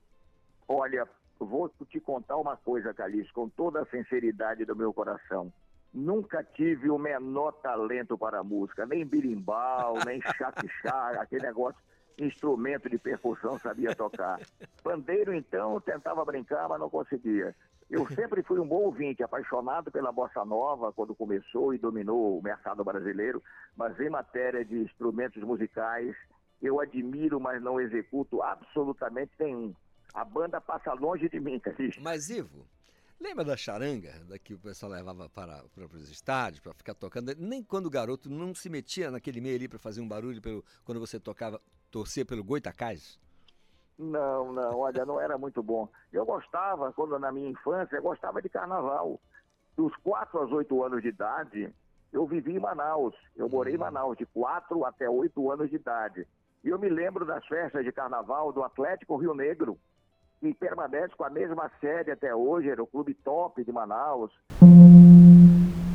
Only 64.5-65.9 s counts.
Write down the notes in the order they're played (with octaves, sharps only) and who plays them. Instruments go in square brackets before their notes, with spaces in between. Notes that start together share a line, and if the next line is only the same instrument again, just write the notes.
[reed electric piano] F3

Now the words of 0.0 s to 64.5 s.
Olha, vou te contar uma coisa, Calixto, com toda a sinceridade do meu coração. Nunca tive o menor talento para a música, nem birimbau, nem chaquichá, aquele negócio, instrumento de percussão sabia tocar. Pandeiro, então, tentava brincar, mas não conseguia. Eu sempre fui um bom ouvinte, apaixonado pela bossa nova quando começou e dominou o mercado brasileiro, mas em matéria de instrumentos musicais, eu admiro, mas não executo absolutamente nenhum. A banda passa longe de mim, Calixto. Mas, Ivo, lembra da charanga, da que o pessoal levava para, para os estádios para ficar tocando? Nem quando o garoto não se metia naquele meio ali para fazer um barulho pelo, quando você tocava, torcia pelo Goitacás? Não, não, olha, não era muito bom. Eu gostava, quando na minha infância, eu gostava de carnaval. Dos 4 aos 8 anos de idade, eu vivi em Manaus. Eu morei em Manaus, de 4 até 8 anos de idade. E eu me lembro das festas de carnaval do Atlético Rio Negro, que permanece com a mesma sede até hoje, era o Clube Top de Manaus,